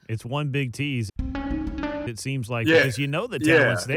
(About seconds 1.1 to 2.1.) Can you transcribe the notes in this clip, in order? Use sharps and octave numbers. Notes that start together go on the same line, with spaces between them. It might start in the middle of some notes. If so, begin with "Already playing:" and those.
C4
C#4
D#4
D#4
C#4
D4